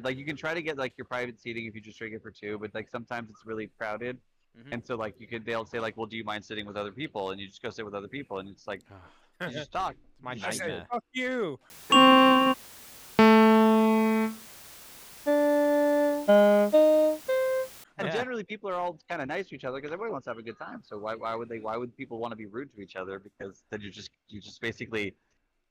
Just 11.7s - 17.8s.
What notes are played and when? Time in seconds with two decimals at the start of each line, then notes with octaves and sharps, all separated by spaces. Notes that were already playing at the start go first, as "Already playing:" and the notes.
11.92 C4 C#6 F7
13.19 A3
15.27 D4
16.28 G#3
16.73 D#4
17.28 C5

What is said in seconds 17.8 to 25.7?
And Yeah. generally, people are all kind of nice to each other because everybody wants to have a good time. So why, why would they? Why would people want to be rude to each other? Because then you just you just basically